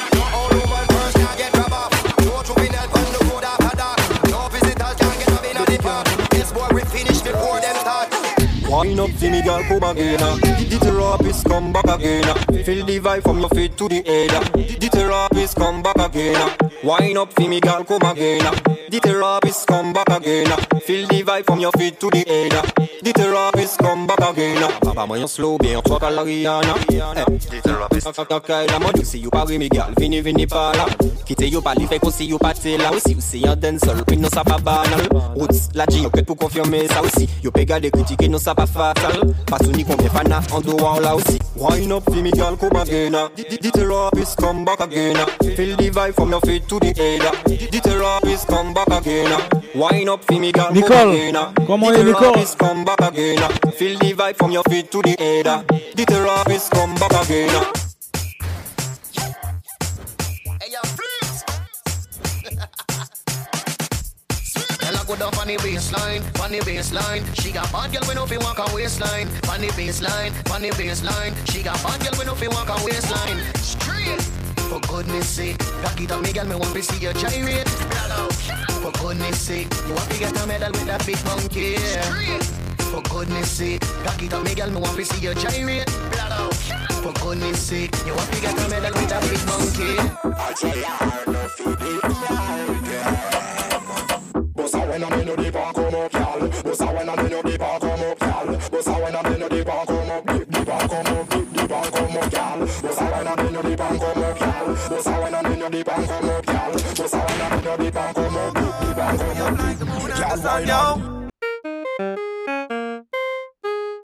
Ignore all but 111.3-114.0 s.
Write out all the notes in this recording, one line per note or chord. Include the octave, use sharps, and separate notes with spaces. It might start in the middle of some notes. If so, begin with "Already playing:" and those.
A#4
D#4
C5
G3
G#4
C#4
A#3
C5
G#4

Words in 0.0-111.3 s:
all woman first can get off. No juvenile after dark. No visitors can get up in the park. This boy we finish before them start. Wine up, me girl, come again. ah. The therapist come back again. ah. Feel the vibe from your feet to the head. ah. The therapist come back again. Wine up, me girl, come again. The therapist come back again. Feel the vibe from your feet to the head. The therapist come back again. Papa, moi on slow, bien, toi qu'à la Rihanna. Eh, The therapist. Ok, la mode, si you parle, me girl, vini, vini pas là. Quitte you pas li, fait qu'on si you pas là aussi. Ou si un dancehall, puis non ça pas banal. Roots, la G, ok, pour confirmer ça aussi. You peut garder critiquer, non ça pas fatal. Pas tout ni combien fana, en dehors là aussi. Wine up, feel me girl, come again. ah. The the therapist come back again. ah. Feel the vibe from your feet to the head. ah. The therapist come back again. Wine up, feel me girl, come Nicole, comment The Nicole? therapist come back again. Feel the vibe from your feet to the head. The therapist come back again. Girl, I go down on the baseline, on the baseline. She got bad girl when no fi walk a waistline. On the baseline, on the baseline. She got bad girl when no fi walk a waistline. Straight. For goodness sake, cock it up, me girl, me want to see you gyrate. For goodness sake, you want to get a medal with that big monkey. For goodness sake, cock it up, me girl, me want to see you gyrate. For goodness sake, you want to get a medal with that big monkey. I try hard enough to be Bossa when I'm come up, y'all. When I'm in the and come up, y'all. When I'm come up, deep and come up, deep and come up, y'all. When I'm come up, y'all. When I'm come up, y'all. When I'm come up, deep and come up, y'all.